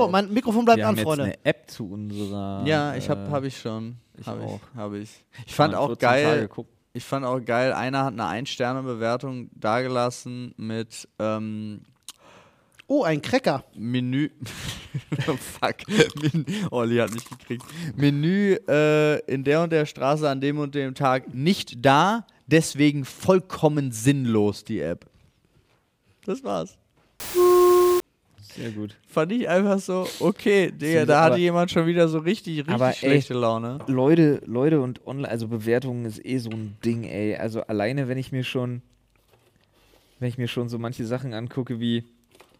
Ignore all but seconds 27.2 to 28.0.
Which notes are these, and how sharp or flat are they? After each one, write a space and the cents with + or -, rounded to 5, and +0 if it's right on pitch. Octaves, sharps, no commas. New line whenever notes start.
F4 +40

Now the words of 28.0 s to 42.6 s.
Sehr gut. Fand ich einfach so, okay, Digga, da hatte aber- jemand schon wieder so richtig, richtig Aber, ey, schlechte Laune. Leute, Leute und online, also Bewertungen ist eh so ein Ding, ey. Also alleine, wenn ich mir schon, wenn ich mir schon so manche Sachen angucke wie